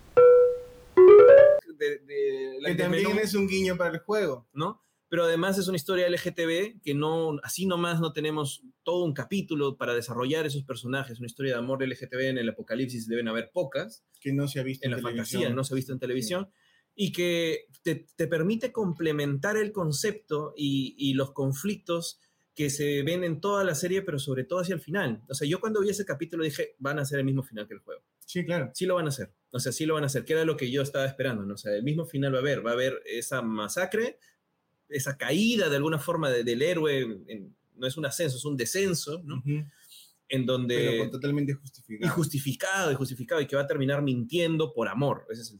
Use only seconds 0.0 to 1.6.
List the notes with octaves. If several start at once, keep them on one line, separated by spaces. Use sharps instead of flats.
B4
F#4
G#4
B4
C#5
D5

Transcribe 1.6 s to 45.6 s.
que también es un guiño para el juego. ¿No? Pero además es una historia LGTB que no, así nomás no tenemos todo un capítulo para desarrollar esos personajes. Una historia de amor LGTB en el apocalipsis deben haber pocas. Que no se ha visto en, en la fantasía, no se ha visto en televisión y que te, permite complementar el concepto y, los conflictos que se ven en toda la serie, pero sobre todo hacia el final. O sea, yo cuando vi ese capítulo dije, van a ser el mismo final que el juego. Sí, claro. Sí lo van a hacer. O sea, sí lo van a hacer, que era lo que yo estaba esperando. ¿no? O sea, el mismo final va a haber. Va a haber esa masacre, esa caída de alguna forma del héroe. no es un ascenso, es un descenso, ¿no? En donde... Pero totalmente justificado. Y justificado, y justificado, y que va a terminar mintiendo por amor, ese es el